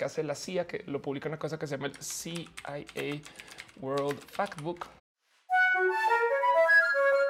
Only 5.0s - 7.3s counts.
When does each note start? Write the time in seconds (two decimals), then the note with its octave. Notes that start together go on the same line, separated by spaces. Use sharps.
5.51 F#5
5.74 F#4
5.89 A5
6.09 A#4
6.30 C#5
6.41 B5
6.54 E5
6.68 G#6
6.81 F6
6.94 C#5
7.14 F6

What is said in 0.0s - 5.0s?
hace la CIA, que lo publica una cosa que se llama el CIA World Factbook.